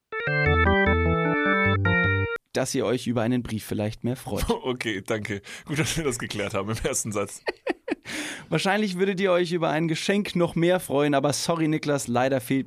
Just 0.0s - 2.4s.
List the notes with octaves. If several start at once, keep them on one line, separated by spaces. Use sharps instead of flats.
A4
A#4
D3 C5
E2 A4
G3 G4
E2 A4
E3
D4
G3
G2
F3 A#4
G2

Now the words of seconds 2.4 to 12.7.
dass ihr euch über einen Brief vielleicht mehr freut. Okay, danke. Gut, dass wir das geklärt haben im ersten Satz. Wahrscheinlich würdet ihr euch über ein Geschenk noch mehr freuen, aber sorry Niklas, leider fehlt